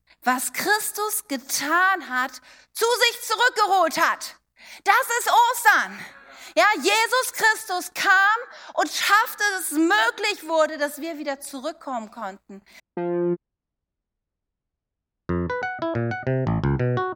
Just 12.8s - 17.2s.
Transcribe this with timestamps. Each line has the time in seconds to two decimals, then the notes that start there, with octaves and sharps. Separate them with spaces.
12.97 F3
15.29 F2
15.50 B4
15.63 F#5
15.82 E4
15.95 A#2
16.11 F#5
16.27 C3
16.47 A1
16.64 C#2
16.79 B2
16.97 F#4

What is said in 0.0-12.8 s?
was Christus getan hat, zu sich zurückgeholt hat. Das ist Ostern. Ja, Jesus Christus kam und schaffte es möglich wurde, dass wir wieder zurückkommen konnten